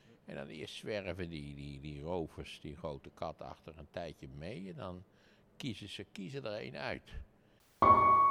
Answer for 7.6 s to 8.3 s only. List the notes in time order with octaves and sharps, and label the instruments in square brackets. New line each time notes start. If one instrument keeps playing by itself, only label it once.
[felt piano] C#6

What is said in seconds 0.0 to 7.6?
En dan eerst zwerven die, die, die rovers, die grote kat, achter een tijdje mee. En dan kiezen ze kiezen er één uit.